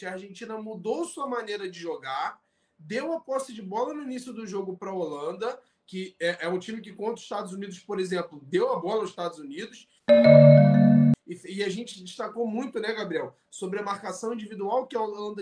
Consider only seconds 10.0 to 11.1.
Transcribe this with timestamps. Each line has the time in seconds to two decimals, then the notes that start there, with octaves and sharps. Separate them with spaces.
10.08 A#3 D5
10.24 D3 D#5
10.42 D3
10.57 G3
10.74 A#3
10.91 D3